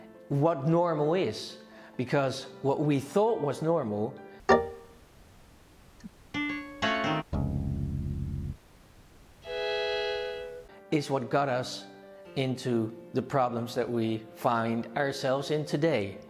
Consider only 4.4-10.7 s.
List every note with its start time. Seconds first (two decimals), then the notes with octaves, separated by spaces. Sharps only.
4.49 G4 A#4 D5
6.34 D4
6.49 C#5
6.82 A3 C#4 F4 F#4 C#5 F#5
7.04 D#3 C4
7.33 F1 C#2
9.47 G#4 B4 E5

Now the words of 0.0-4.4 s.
what normal is, because what we thought was normal